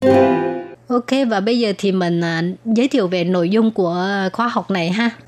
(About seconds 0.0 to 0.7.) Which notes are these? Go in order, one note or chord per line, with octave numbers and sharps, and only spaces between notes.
E3 C4 F4 G4